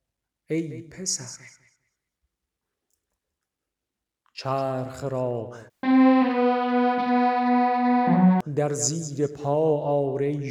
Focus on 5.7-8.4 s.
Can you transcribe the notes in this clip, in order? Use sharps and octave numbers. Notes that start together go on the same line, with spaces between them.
C4
B3
B3
F3
F#3